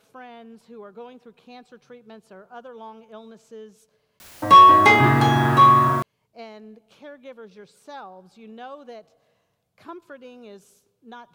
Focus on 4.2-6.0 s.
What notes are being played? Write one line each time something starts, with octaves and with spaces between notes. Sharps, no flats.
G#2
F#2 C#5
G#2
A#2 G#4
C#3
A#2
G#5
C#5
A#2